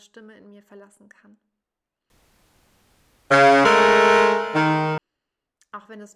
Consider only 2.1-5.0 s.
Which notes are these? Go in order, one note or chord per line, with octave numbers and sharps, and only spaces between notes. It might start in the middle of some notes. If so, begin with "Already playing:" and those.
C#3
G#3 A3 A#4
D#3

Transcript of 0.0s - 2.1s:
Stimme in mir verlassen kann.